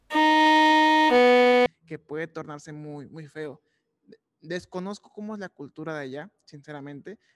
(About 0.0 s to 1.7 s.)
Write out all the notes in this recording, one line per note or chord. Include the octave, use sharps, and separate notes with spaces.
D#4
B3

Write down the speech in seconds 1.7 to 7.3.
que puede tornarse muy, muy feo. Desconozco cómo es la cultura de allá, sinceramente,